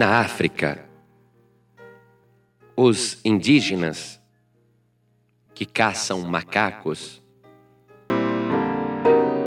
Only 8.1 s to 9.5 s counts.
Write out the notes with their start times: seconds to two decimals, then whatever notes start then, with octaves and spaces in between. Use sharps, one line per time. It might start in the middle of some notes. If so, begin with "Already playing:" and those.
Already playing: A#2 G3 C4 E4
8.49 F2 D3 G3 A#3
9.04 C#3 F#3 B3 D#4 G4 A#4 A#5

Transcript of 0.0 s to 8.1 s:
Na África, os indígenas que caçam macacos,